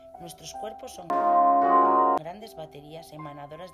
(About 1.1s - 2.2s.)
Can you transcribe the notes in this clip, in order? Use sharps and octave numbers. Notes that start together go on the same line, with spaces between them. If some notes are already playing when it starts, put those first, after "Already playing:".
Already playing: C#3 G#3 D#4 F4
A#2 F3 G#3 F#4
A#4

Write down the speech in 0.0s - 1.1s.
nuestros cuerpos son